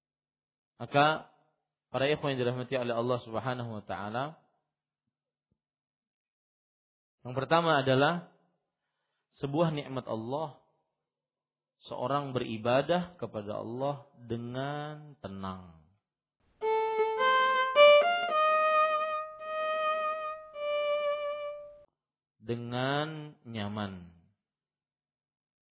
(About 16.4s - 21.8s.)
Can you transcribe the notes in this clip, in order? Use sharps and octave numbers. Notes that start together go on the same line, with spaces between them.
A4
C5
D5
F5
D#5
D#5
D5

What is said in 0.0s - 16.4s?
Maka Para ikhwan yang dirahmati oleh Allah Subhanahu wa taala. Yang pertama adalah sebuah nikmat Allah seorang beribadah kepada Allah dengan tenang,